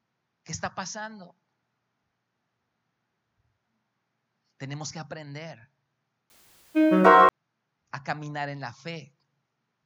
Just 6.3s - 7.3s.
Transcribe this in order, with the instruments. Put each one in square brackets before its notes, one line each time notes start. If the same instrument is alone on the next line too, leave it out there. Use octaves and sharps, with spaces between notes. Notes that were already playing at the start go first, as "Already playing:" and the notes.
[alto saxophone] D#4
F#3
[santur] F#4 A#4 C5 [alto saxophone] E5